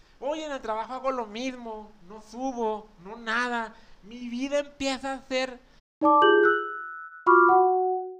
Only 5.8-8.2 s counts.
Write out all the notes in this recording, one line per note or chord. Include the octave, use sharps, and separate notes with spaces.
D#4 D5 A5 D6
F4 G4 G#4 G6 F#7
E6 F#6
F4 F#4 B5 C#6 D6 F6
F#4 F#5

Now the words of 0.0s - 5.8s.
Oye, en el trabajo hago lo mismo, no subo, no nada. Mi vida empieza a ser